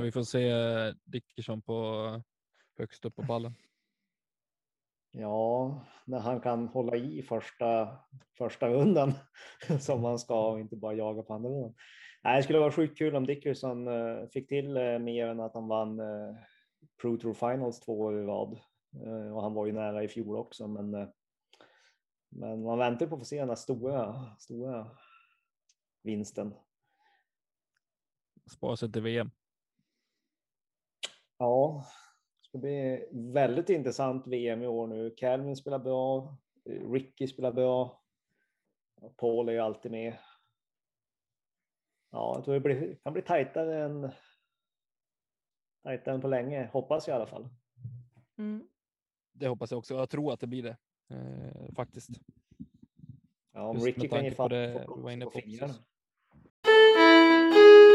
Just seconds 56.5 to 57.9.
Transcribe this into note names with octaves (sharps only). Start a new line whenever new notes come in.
A4
E4
G#4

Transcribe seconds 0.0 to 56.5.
vi får se Dickerson på högst upp på pallen? Ja, när han kan hålla i första, första rundan som han ska och inte bara jaga på andra rundan. Nej, det skulle vara sjukt kul om Dickerson eh, fick till eh, mer än att han vann eh, Pro Tour Finals två år i rad. Eh, och han var ju nära i fjol också, men eh, Men man väntar på att få se den här stora, stora vinsten. Spara sig till VM. Ja, det ska bli väldigt intressant VM i år nu. Calvin spelar bra, Ricky spelar bra. Paul är ju alltid med. Ja, jag tror det blir, kan bli tajtare än, tajtare än på länge, hoppas jag i alla fall. Mm. Det hoppas jag också. Jag tror att det blir det eh, faktiskt. Ja, om Just Ricky kan ge på fatt det var inne på på fingrarna.